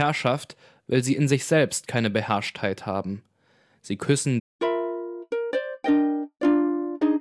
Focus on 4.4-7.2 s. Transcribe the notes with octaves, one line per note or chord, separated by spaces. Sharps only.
F4 A#4 E5 B5
A#4
C5 D5
D4 A#4 D#5 G5
D4 F4 D5
D4 D#4 G#4 D#5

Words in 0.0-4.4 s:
Herrschaft, weil sie in sich selbst keine Beherrschtheit haben. Sie küssen